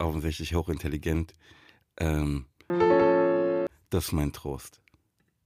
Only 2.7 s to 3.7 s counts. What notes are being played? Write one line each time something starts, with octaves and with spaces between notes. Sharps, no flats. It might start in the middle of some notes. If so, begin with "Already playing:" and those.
Already playing: F3
A4
C#4
A4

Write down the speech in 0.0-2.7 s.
Offensichtlich hochintelligent. Ähm,